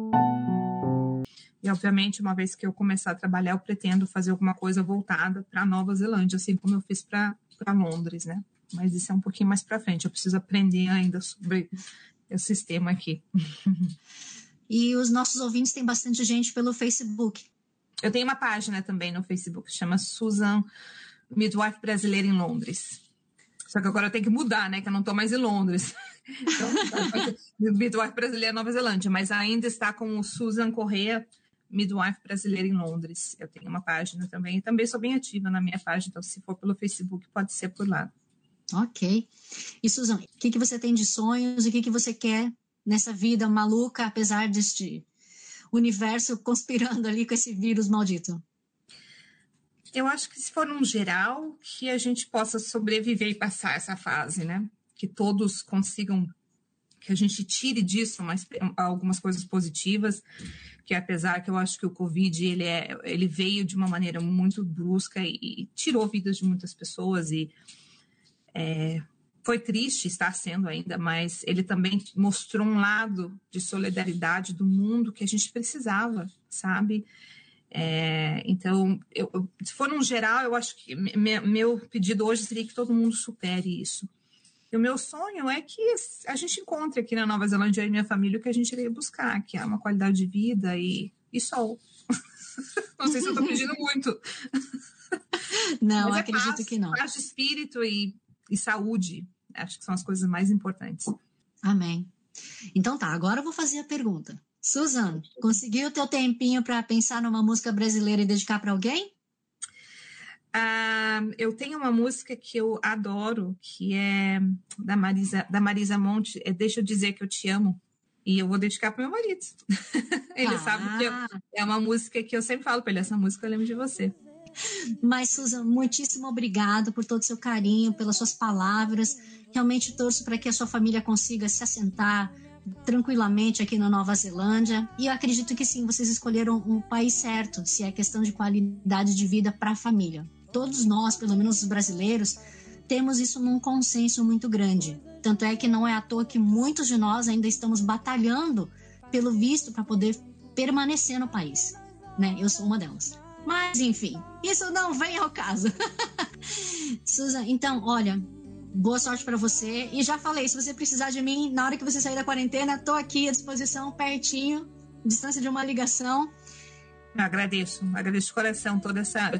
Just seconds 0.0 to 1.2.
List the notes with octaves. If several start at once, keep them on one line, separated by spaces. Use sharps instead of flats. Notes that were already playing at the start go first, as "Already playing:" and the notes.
Already playing: A3
B2 F#5 A5
F#3
C3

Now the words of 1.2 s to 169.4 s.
E, obviamente, uma vez que eu começar a trabalhar, eu pretendo fazer alguma coisa voltada para Nova Zelândia, assim como eu fiz para Londres, né? Mas isso é um pouquinho mais para frente. Eu preciso aprender ainda sobre o sistema aqui. E os nossos ouvintes têm bastante gente pelo Facebook. Eu tenho uma página também no Facebook, chama Susan Midwife Brasileira em Londres. Só que agora eu tenho que mudar, né? Que eu não estou mais em Londres. Então, Midwife Brasileira Nova Zelândia, mas ainda está com o Susan Correia midwife brasileira em Londres. Eu tenho uma página também, também sou bem ativa na minha página, então se for pelo Facebook, pode ser por lá. Ok. E Susan, o que, que você tem de sonhos? O que, que você quer nessa vida maluca, apesar deste universo conspirando ali com esse vírus maldito? Eu acho que se for num geral, que a gente possa sobreviver e passar essa fase, né? que todos consigam que a gente tire disso mais, algumas coisas positivas, que apesar que eu acho que o Covid ele, é, ele veio de uma maneira muito brusca e, e tirou vidas de muitas pessoas e é, foi triste, está sendo ainda, mas ele também mostrou um lado de solidariedade do mundo que a gente precisava, sabe? É, então, eu, se for num geral, eu acho que me, meu pedido hoje seria que todo mundo supere isso. E o meu sonho é que a gente encontre aqui na Nova Zelândia e minha família o que a gente veio buscar, que é uma qualidade de vida e, e sol. não sei se eu estou pedindo muito. Não, Mas é acredito paz, que não. Paz de espírito e, e saúde. Acho que são as coisas mais importantes. Amém. Então tá, agora eu vou fazer a pergunta. Susan, conseguiu o teu tempinho para pensar numa música brasileira e dedicar para alguém? Uh, eu tenho uma música que eu adoro, que é da Marisa, da Marisa Monte, é Deixa eu dizer que eu te amo. E eu vou dedicar para meu marido. ele ah. sabe que eu, é uma música que eu sempre falo para ele: essa música eu lembro de você. Mas, Susan, muitíssimo obrigada por todo o seu carinho, pelas suas palavras. Realmente torço para que a sua família consiga se assentar, tranquilamente aqui na Nova Zelândia. E eu acredito que sim, vocês escolheram um país certo, se é questão de qualidade de vida para a família. Todos nós, pelo menos os brasileiros, temos isso num consenso muito grande. Tanto é que não é à toa que muitos de nós ainda estamos batalhando pelo visto para poder permanecer no país. Né? Eu sou uma delas. Mas, enfim, isso não vem ao caso. Susan, então, olha, boa sorte para você. E já falei, se você precisar de mim, na hora que você sair da quarentena, tô aqui à disposição, pertinho, distância de uma ligação. Agradeço, agradeço de coração toda essa.